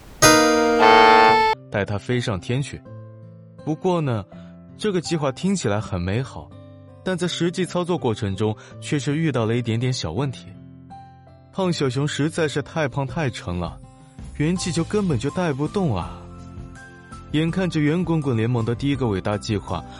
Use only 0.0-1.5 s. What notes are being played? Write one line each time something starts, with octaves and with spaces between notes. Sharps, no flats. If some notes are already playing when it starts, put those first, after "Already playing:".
A#3 D#4 B4 F5
A2 A4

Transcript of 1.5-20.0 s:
带它飞上天去。不过呢，这个计划听起来很美好，但在实际操作过程中却是遇到了一点点小问题。胖小熊实在是太胖太沉了，元气球根本就带不动啊！眼看着圆滚滚联盟的第一个伟大计划